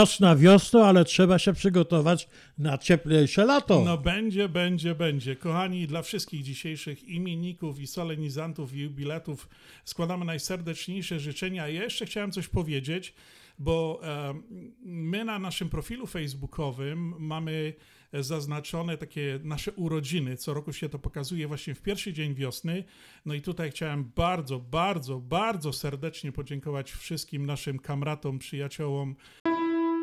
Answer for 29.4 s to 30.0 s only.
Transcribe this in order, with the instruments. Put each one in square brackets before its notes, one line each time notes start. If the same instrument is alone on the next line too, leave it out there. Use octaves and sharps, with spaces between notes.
[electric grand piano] E4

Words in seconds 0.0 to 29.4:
Wiosna wiosną, ale trzeba się przygotować na cieplejsze lato. No będzie, będzie, będzie. Kochani, dla wszystkich dzisiejszych imienników i solenizantów i jubiletów składamy najserdeczniejsze życzenia. Ja jeszcze chciałem coś powiedzieć, bo e, my na naszym profilu facebookowym mamy zaznaczone takie nasze urodziny. Co roku się to pokazuje właśnie w pierwszy dzień wiosny. No i tutaj chciałem bardzo, bardzo, bardzo serdecznie podziękować wszystkim naszym kamratom, przyjaciołom,